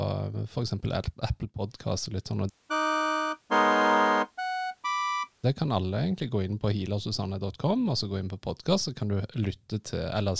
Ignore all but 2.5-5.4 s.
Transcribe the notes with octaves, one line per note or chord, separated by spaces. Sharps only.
D#4 D6 F#6
G#3 B3 D#4 A#4 C#5 C6
F#5
B5 D6